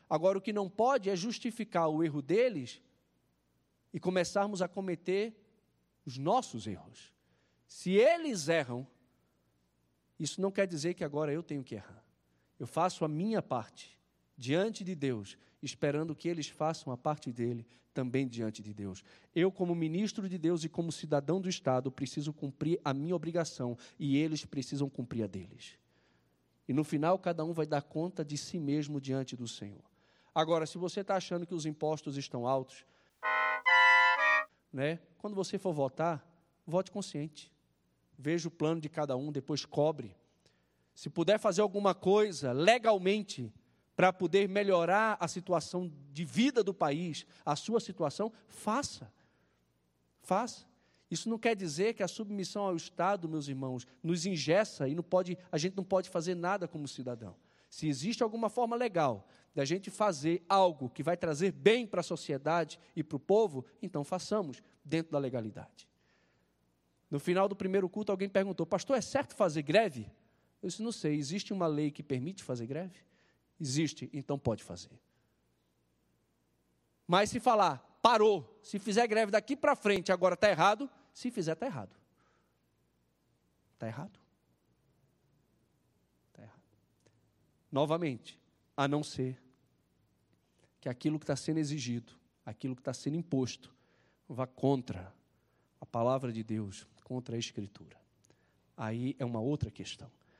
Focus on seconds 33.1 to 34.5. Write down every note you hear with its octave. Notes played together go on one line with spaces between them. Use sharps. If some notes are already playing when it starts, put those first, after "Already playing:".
C4 A4 B4 D#5 C6
C5 F5 A5 B5
C#4 C#5 D#5 B5 D6